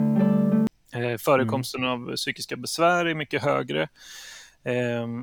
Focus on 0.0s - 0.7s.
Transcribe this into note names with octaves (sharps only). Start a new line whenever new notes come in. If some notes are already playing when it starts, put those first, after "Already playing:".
Already playing: D3 A3 E4 B4
G3 D4 A4 D5
A3